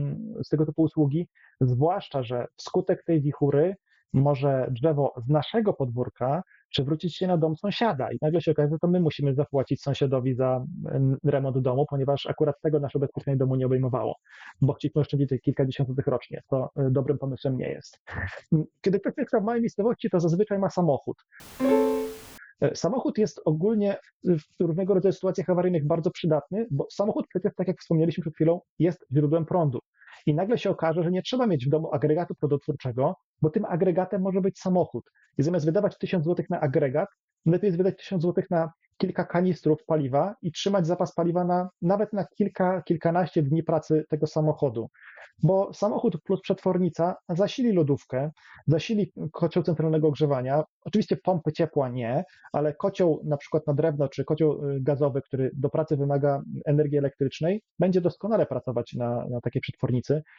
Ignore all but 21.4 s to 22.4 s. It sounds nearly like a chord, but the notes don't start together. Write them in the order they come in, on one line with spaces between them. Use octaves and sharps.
C4 C#5 A4